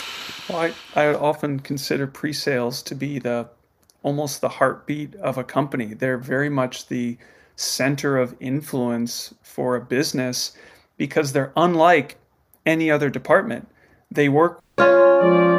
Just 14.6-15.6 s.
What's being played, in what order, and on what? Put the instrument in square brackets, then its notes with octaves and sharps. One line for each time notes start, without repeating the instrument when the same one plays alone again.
[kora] C#4 F4 C#5
[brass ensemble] F3 G#3 D5